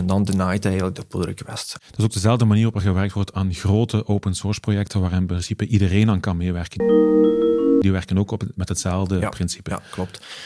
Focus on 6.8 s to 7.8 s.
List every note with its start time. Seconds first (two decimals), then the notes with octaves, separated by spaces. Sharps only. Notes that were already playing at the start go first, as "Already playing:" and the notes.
Already playing: G3 A#3 A#4
6.89 D#4
7.07 A#3
7.24 E4
7.42 E4
7.58 C#4